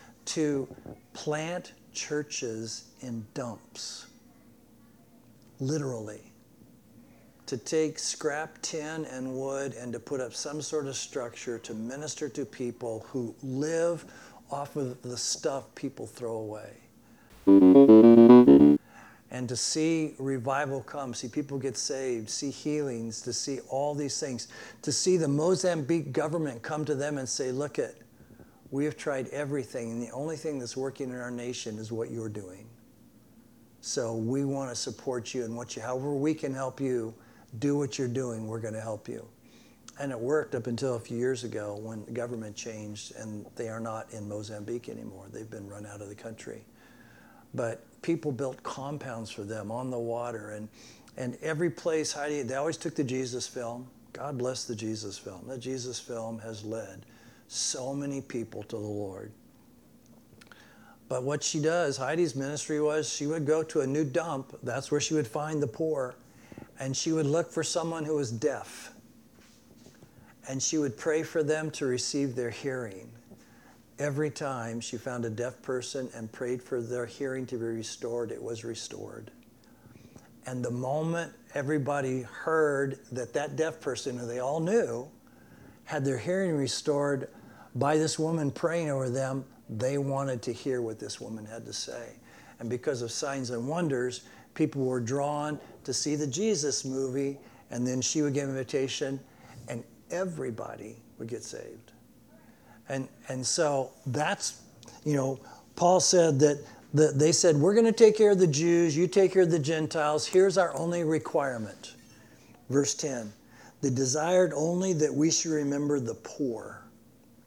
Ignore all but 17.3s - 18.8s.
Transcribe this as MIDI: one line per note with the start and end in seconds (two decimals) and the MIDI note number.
17.47 17.60 43
17.60 17.71 42
17.75 17.83 49
17.88 18.02 45
18.03 18.14 46
18.17 18.27 46
18.29 18.40 47
18.47 18.55 37
18.59 18.72 38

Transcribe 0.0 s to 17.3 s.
to plant churches in dumps, literally to take scrap tin and wood and to put up some sort of structure to minister to people who live off of the stuff people throw away.